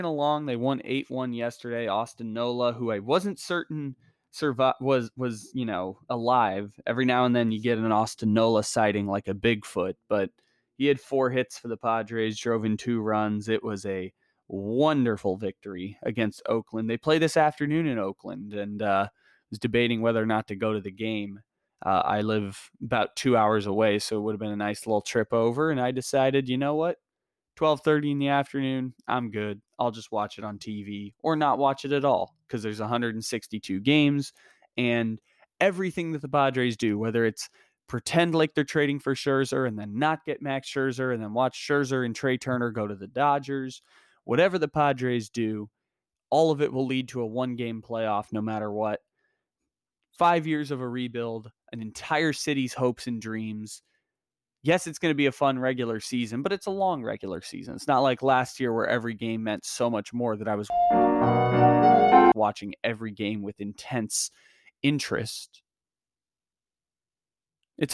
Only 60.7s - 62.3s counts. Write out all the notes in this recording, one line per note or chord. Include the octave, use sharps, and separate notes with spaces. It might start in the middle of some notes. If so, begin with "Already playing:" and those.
Already playing: F5
F#3 A#3 D4
B2 F#5 G5
F#3 A#3 D4
G#3 F#5
F5
F#5
C4 F4 A4 G5